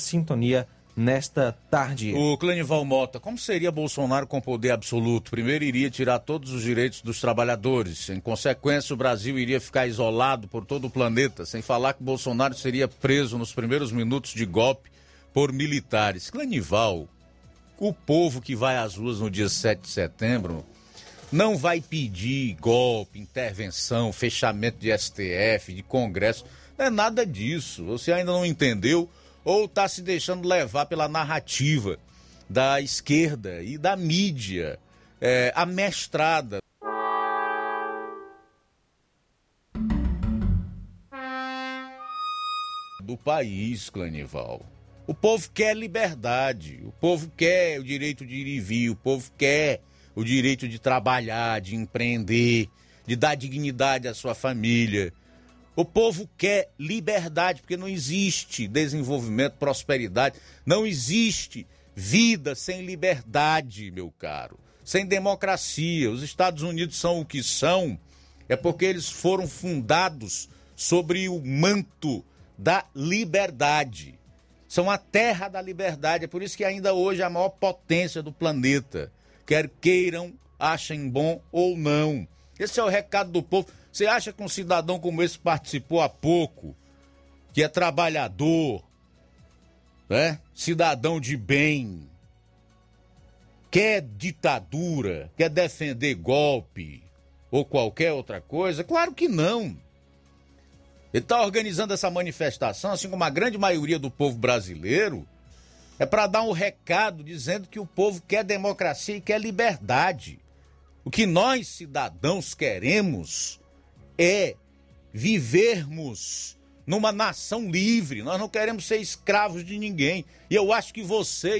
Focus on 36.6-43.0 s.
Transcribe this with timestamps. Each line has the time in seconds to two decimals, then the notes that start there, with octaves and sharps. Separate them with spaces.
36.85 A2 G4 G#4
39.75 A3
39.90 B1 D4
40.04 F3
40.23 A2
40.41 F#1 F3
41.14 C4
42.01 D#6